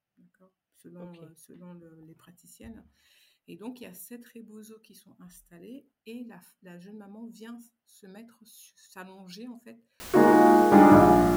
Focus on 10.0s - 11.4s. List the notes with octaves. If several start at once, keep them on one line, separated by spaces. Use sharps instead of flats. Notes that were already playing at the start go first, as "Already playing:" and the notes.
G#3 A#3 D#4 F4 F#4
G3 G#3 D4 D#4 F4
A#1